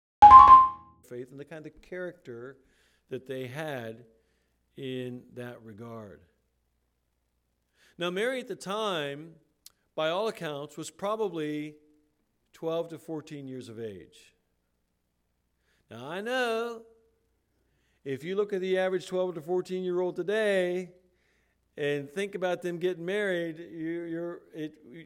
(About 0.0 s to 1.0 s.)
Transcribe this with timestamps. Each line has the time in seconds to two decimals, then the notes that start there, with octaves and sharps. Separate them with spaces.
0.22 G#5
0.31 C6
0.39 C#6
0.48 C6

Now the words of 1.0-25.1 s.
faith and the kind of character that they had in that regard. Now, Mary at the time, by all accounts, was probably 12 to 14 years of age. Now, I know if you look at the average 12 to 14 year old today, and think about them getting married, you, you're, it,